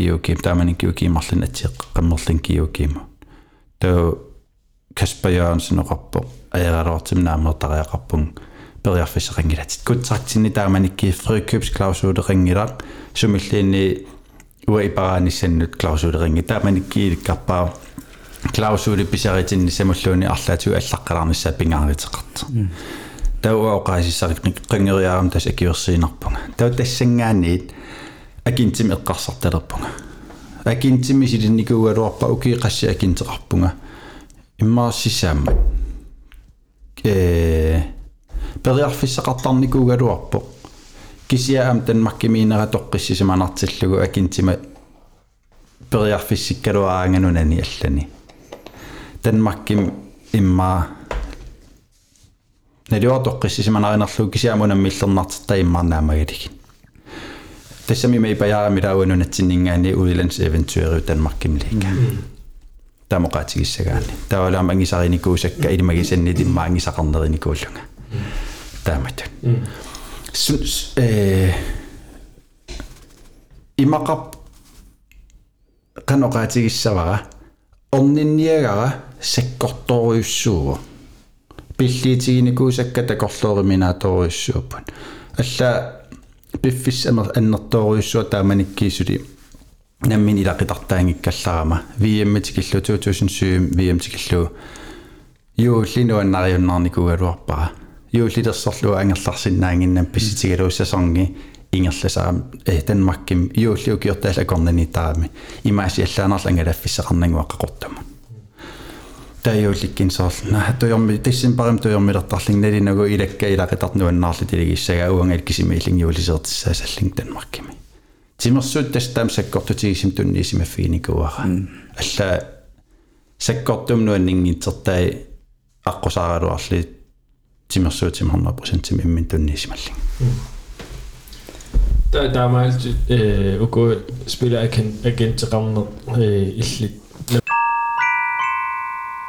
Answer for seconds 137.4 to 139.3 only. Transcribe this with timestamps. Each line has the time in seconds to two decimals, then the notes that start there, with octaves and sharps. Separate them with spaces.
137.47 A#5 D6 G#6 E7
137.98 B5 F#6 B6 D7
138.39 C6 C#7 E7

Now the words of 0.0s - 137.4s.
i UGM. Der man ikke UGM Martin Atir. Martin UGM. Der var Kasper Jørgensen og Rappo. Ejerator til nærmere der er Rappung. кутсартинни тааманикки фрикøbsklausuleringilaq сумиллиинни уа ипараниссаннут клаусулеринги тааманиккииликкарпаа клаусуули писаритинни самуллууни арлаатиу аллаққаларниссаа пингааритеқарт тауа оқаасиссарик қингериаарам тас акиверсиинарпунга тау тассангаанниит акинтим эққарсарталерпунга акинтими силинникуугалуарпа укиқасси акинтеқарпунга иммаассисаама э периарфиссақартарникуугалуарпо кисиаам танмаккимиинера тоққиссисиманартиллугу акинтима периарфиссиккалуаанганунани аллани танмакким имма налиуа тоққиссисиманаринерлугу кисиамунам миллернартта иммаарнаамагалигин тассами мей паяарами лауанунатсиннингаани уиланс эвентуэриу танмакким лига тамоqaатигиссагаани таавалаама ангисариникуусакка илимагисанни тимма ангисақарнериникууллунга таамат э имақап каноqaатигиссавара орнинниагара саккорторуйуссууго пиллиитигиникуусакка такорлоориминааторуйуссууппут алла пиффис аннерторуйуссуа тааманиккиисули наммин илақитартаангиккалларама VM тикиллу 2007 VM тикиллу юуллинуаннариуннарникугалуарпара юуллитерсорлу ангерларсинаангиннаппис сигалууссасарни ингерласарам э данмакким юуллиу киортаала корнани таами имааси аллаанерла ангалаффиссақарнангуа қақортама таажууликкин соорлна хатуйорми тассин парам туйормилертарлигналинагу илакка илақитарнуаннаарли тилигиссага уангал кисими илингиулисеэртиссаасаллинг данмаккими тимерсуут тастаам саккортутигисим тунниисимаффигиникуара алла саккортумнуаннингитсертаи аққусааралуарли 지마서쯤 한마 퍼센트쯤 인도네시말링. Der, der er meget øh, at gå spiller igen igen til rammer øh, illit. Når